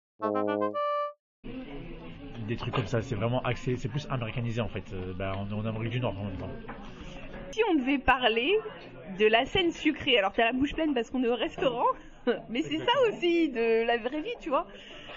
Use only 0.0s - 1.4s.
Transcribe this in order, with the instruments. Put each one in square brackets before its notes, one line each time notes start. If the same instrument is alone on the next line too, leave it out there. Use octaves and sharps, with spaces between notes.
[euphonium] G#2 [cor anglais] A3
[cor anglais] C4
D4
C5
D5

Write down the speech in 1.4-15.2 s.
des trucs comme ça. C'est vraiment axé, c'est plus américanisé en fait. Euh, bah, on est en Amérique du Nord en même temps. Si on devait parler de la scène sucrée, alors t'as la bouche pleine parce qu'on est au restaurant, mais c'est ça aussi de la vraie vie, tu vois.